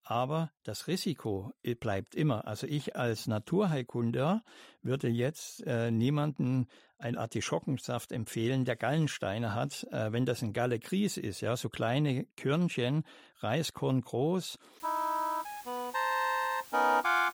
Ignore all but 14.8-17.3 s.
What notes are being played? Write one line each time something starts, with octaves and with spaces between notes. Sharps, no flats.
D#4 E4
G#5
B3
C5 A5 A#5
B3 C#4 D#4 A#4
F4 F5 F#5 G#5 D6